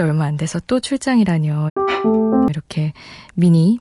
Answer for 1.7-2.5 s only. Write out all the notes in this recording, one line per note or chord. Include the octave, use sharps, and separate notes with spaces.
G4
A3
C4